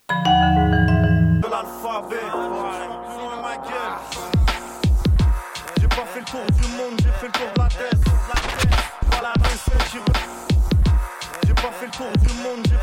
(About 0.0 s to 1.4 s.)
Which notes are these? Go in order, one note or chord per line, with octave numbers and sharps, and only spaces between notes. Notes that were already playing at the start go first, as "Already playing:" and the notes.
D3 F3 B5
D#2 F#5
D3 F3
G#2
E3
G#2 E5
E3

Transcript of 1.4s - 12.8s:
l'alphabet. Plus loin ma gueule. J'ai pas fait le tour du monde, j'ai fait le tour de la tête. Voilà raison qui J'ai pas fait le tour du monde, j'ai